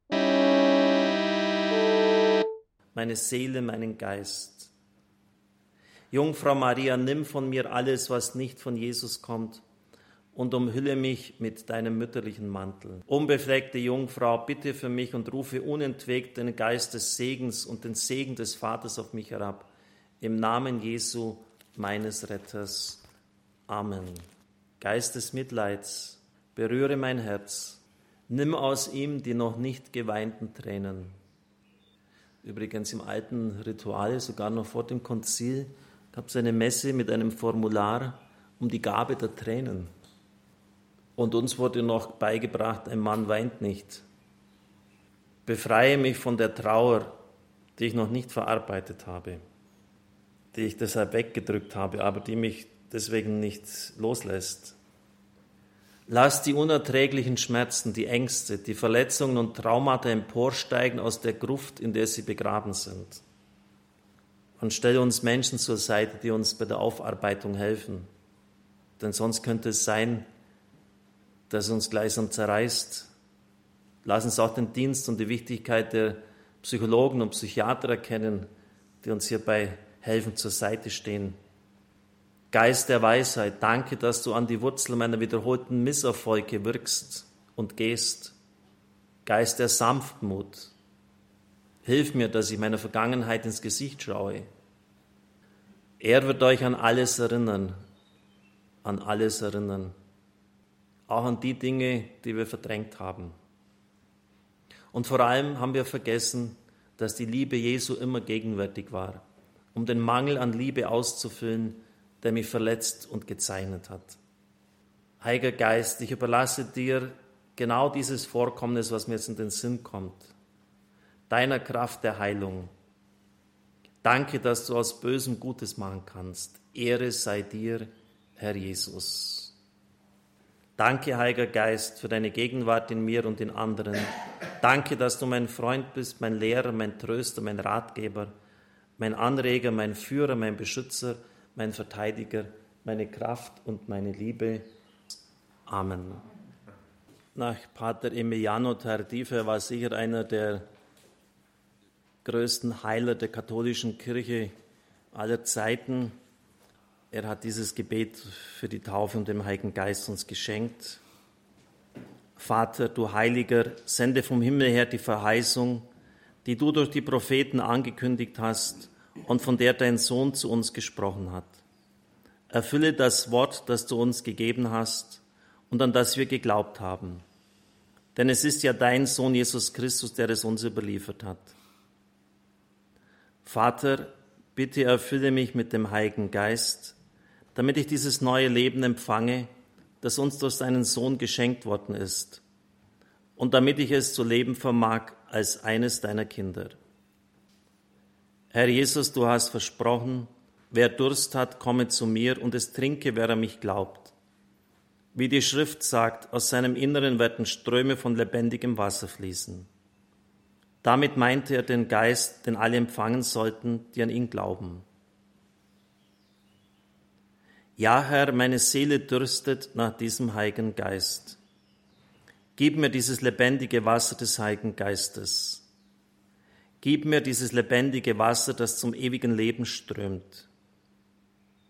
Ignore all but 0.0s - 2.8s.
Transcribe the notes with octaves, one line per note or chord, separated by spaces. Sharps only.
G3 C#4 D#4 E4
A4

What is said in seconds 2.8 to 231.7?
meine Seele, meinen Geist. Jungfrau Maria, nimm von mir alles, was nicht von Jesus kommt, und umhülle mich mit deinem mütterlichen Mantel. Unbefleckte Jungfrau, bitte für mich und rufe unentwegt den Geist des Segens und den Segen des Vaters auf mich herab. Im Namen Jesu, meines Retters. Amen. Geist des Mitleids, berühre mein Herz. Nimm aus ihm die noch nicht geweinten Tränen übrigens im alten Ritual, sogar noch vor dem Konzil, gab es eine Messe mit einem Formular um die Gabe der Tränen. Und uns wurde noch beigebracht, ein Mann weint nicht. Befreie mich von der Trauer, die ich noch nicht verarbeitet habe, die ich deshalb weggedrückt habe, aber die mich deswegen nicht loslässt. Lass die unerträglichen Schmerzen, die Ängste, die Verletzungen und Traumata emporsteigen aus der Gruft, in der sie begraben sind. Und stelle uns Menschen zur Seite, die uns bei der Aufarbeitung helfen. Denn sonst könnte es sein, dass uns gleichsam zerreißt. Lass uns auch den Dienst und die Wichtigkeit der Psychologen und Psychiater erkennen, die uns hierbei helfen, zur Seite stehen. Geist der Weisheit, danke, dass du an die Wurzel meiner wiederholten Misserfolge wirkst und gehst. Geist der Sanftmut, hilf mir, dass ich meiner Vergangenheit ins Gesicht schaue. Er wird euch an alles erinnern, an alles erinnern, auch an die Dinge, die wir verdrängt haben. Und vor allem haben wir vergessen, dass die Liebe Jesu immer gegenwärtig war, um den Mangel an Liebe auszufüllen, der mich verletzt und gezeichnet hat. Heiliger Geist, ich überlasse dir genau dieses Vorkommnis, was mir jetzt in den Sinn kommt, deiner Kraft der Heilung. Danke, dass du aus Bösem Gutes machen kannst. Ehre sei dir, Herr Jesus. Danke, Heiliger Geist, für deine Gegenwart in mir und in anderen. Danke, dass du mein Freund bist, mein Lehrer, mein Tröster, mein Ratgeber, mein Anreger, mein Führer, mein Beschützer, mein Verteidiger, meine Kraft und meine Liebe. Amen. Nach Pater Emiliano Tardive war sicher einer der größten Heiler der katholischen Kirche aller Zeiten. er hat dieses Gebet für die Taufe und den Heiligen Geist uns geschenkt. Vater, du Heiliger, sende vom Himmel her die Verheißung, die du durch die Propheten angekündigt hast und von der dein Sohn zu uns gesprochen hat. Erfülle das Wort, das du uns gegeben hast und an das wir geglaubt haben. Denn es ist ja dein Sohn Jesus Christus, der es uns überliefert hat. Vater, bitte erfülle mich mit dem Heiligen Geist, damit ich dieses neue Leben empfange, das uns durch seinen Sohn geschenkt worden ist, und damit ich es zu leben vermag als eines deiner Kinder. Herr Jesus, du hast versprochen, wer Durst hat, komme zu mir und es trinke, wer an mich glaubt. Wie die Schrift sagt, aus seinem Inneren werden Ströme von lebendigem Wasser fließen. Damit meinte er den Geist, den alle empfangen sollten, die an ihn glauben. Ja, Herr, meine Seele dürstet nach diesem Heiligen Geist. Gib mir dieses lebendige Wasser des Heiligen Geistes. Gib mir dieses lebendige Wasser, das zum ewigen Leben strömt.